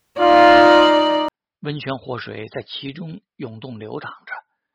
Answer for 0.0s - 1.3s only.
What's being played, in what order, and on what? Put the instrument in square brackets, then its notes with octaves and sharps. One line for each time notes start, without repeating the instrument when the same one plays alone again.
[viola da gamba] D#4 D5 [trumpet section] F4